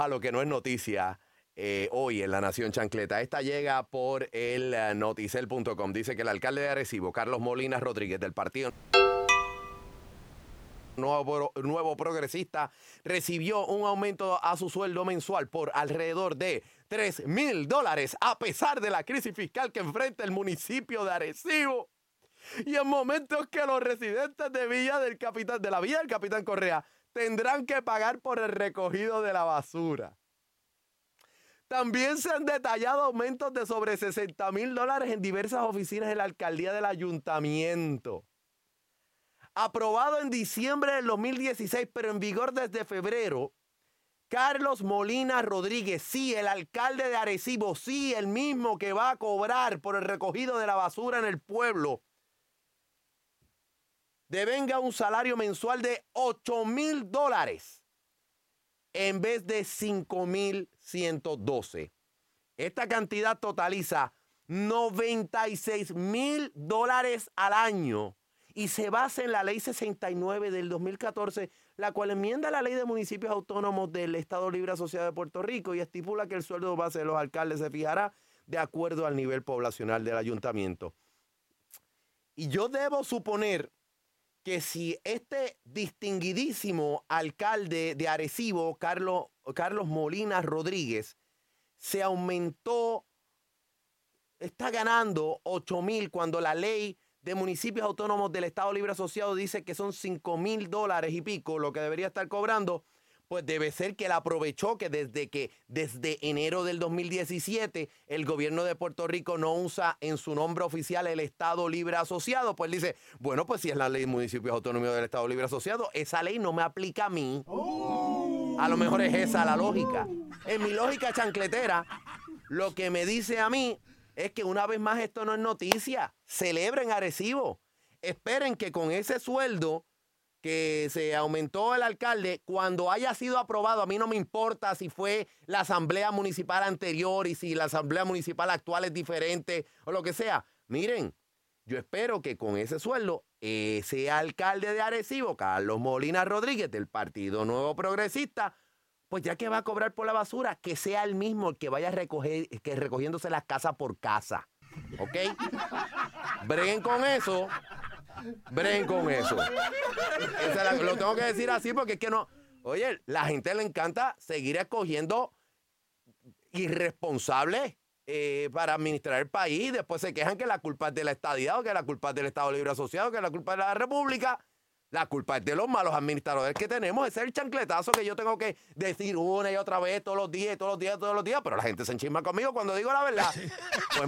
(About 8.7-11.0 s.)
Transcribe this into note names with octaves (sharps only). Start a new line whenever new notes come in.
G4 B4 F5 A5 E6 G6
B5 D6 B6 D#7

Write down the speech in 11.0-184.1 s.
Nuevo, Progresista, recibió un aumento a su sueldo mensual por alrededor de 3 mil dólares, a pesar de la crisis fiscal que enfrenta el municipio de Arecibo. Y en momentos que los residentes de Villa del Capitán, de la Villa del Capitán Correa tendrán que pagar por el recogido de la basura. También se han detallado aumentos de sobre 60 mil dólares en diversas oficinas de la alcaldía del ayuntamiento. Aprobado en diciembre del 2016, pero en vigor desde febrero, Carlos Molina Rodríguez, sí, el alcalde de Arecibo, sí, el mismo que va a cobrar por el recogido de la basura en el pueblo, devenga un salario mensual de 8 mil dólares en vez de 5.112. Esta cantidad totaliza 96 mil dólares al año y se basa en la ley 69 del 2014, la cual enmienda la ley de municipios autónomos del Estado Libre Asociado de Puerto Rico y estipula que el sueldo base de los alcaldes se fijará de acuerdo al nivel poblacional del ayuntamiento. Y yo debo suponer que si este distinguidísimo alcalde de Arecibo, Carlos, Carlos Molina Rodríguez, se aumentó, está ganando 8 mil cuando la ley de municipios autónomos del Estado Libre Asociado dice que son 5 mil dólares y pico lo que debería estar cobrando, pues debe ser que él aprovechó que desde que desde enero del 2017 el gobierno de Puerto Rico no usa en su nombre oficial el Estado Libre Asociado, pues dice, bueno, pues si es la ley de municipios autónomos del Estado Libre Asociado, esa ley no me aplica a mí. A lo mejor es esa la lógica. En mi lógica chancletera, lo que me dice a mí es que una vez más esto no es noticia. Celebren Arecibo. Esperen que con ese sueldo que se aumentó el alcalde, cuando haya sido aprobado, a mí no me importa si fue la asamblea municipal anterior y si la asamblea municipal actual es diferente o lo que sea. Miren, yo espero que con ese sueldo, ese alcalde de Arecibo, Carlos Molina Rodríguez, del Partido Nuevo Progresista, pues ya que va a cobrar por la basura, que sea el mismo el que vaya a recoger, que recogiéndose las casas por casa. ¿Ok? Breguen con eso. Breguen con eso. La- lo tengo que decir así porque es que no. Oye, la gente le encanta seguir escogiendo irresponsables eh, para administrar el país. Después se quejan que la culpa es de la estadidad o que la culpa es del Estado Libre Asociado, que la culpa es de la República. La culpa es de los malos administradores que tenemos. Ese es el chancletazo que yo tengo que decir una y otra vez, todos los días, todos los días, todos los días. Pero la gente se enchisma conmigo cuando digo la verdad. Pues,